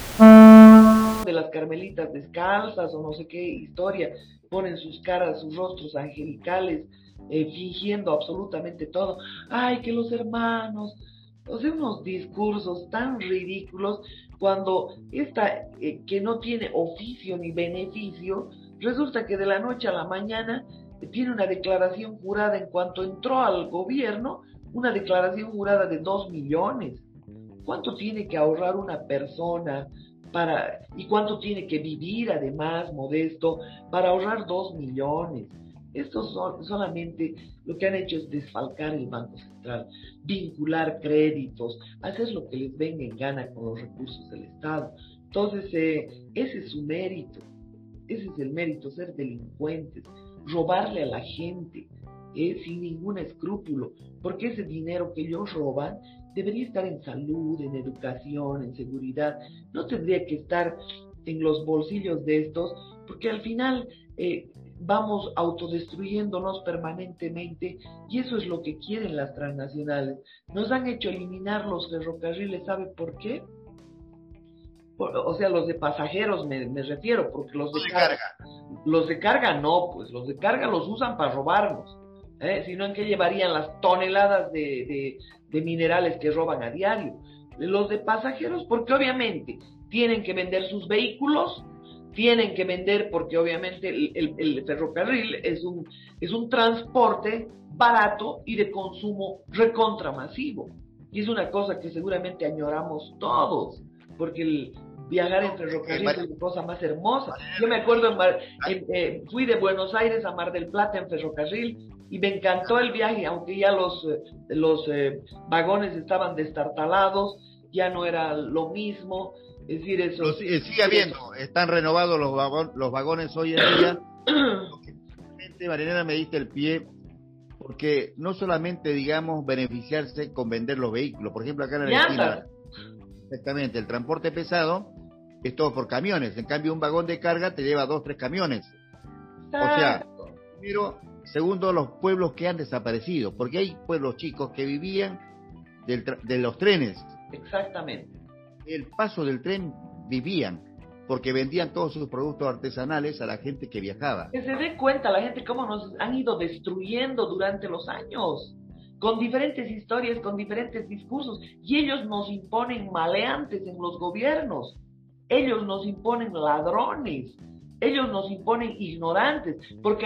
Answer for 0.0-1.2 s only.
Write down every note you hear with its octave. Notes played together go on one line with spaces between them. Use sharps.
A3